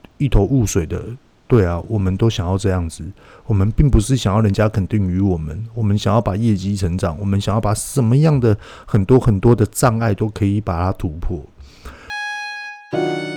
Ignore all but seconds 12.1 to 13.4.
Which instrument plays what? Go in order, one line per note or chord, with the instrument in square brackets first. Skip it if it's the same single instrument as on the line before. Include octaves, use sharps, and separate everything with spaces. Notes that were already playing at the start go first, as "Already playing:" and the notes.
Already playing: [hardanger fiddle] G#5
[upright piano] D#3 F#3 D4 F4 [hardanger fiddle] F#5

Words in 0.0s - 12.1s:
一头雾水的？对啊，我们都想要这样子。我们并不是想要人家肯定于我们，我们想要把业绩成长，我们想要把什么样的很多很多的障碍都可以把它突破。